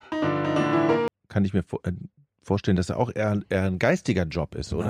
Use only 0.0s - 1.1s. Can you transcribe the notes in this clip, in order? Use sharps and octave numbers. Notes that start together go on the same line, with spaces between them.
D#4
G2 D3 F3 D4
D#4
A2 D3 F3 D4
E3 E4
A#3 A#4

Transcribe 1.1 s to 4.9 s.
kann ich mir äh, vorstellen, dass er auch eher, eher ein geistiger Job ist, oder?